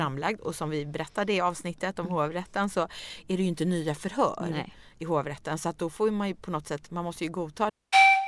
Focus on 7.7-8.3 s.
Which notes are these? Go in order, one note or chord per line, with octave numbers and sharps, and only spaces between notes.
G5